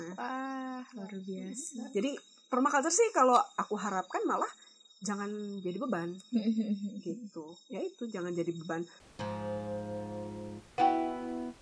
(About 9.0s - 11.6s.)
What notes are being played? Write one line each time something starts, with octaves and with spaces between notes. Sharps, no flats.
G#2 F3
B3 E4 F#4 F#5 G5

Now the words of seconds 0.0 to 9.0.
Wah, luar biasa. jadi permaculture sih kalau aku harapkan malah jangan jadi beban. Gitu. Ya itu jangan jadi beban